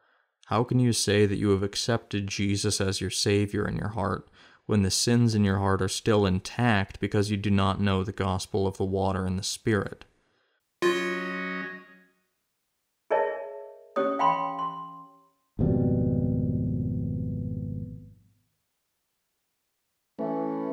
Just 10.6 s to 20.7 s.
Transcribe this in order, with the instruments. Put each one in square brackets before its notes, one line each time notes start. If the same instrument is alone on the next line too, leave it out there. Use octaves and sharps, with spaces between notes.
[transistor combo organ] F#3 C#4 D#5 [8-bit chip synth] F4
[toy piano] G#4 A#4 C#5 D#5 E5 A5
C#4 G4 C#5 D#6
F5 G5 B5 C6
C6
[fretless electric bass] G#1 F2 B2 G3
[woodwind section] E3 [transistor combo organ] A3 C#4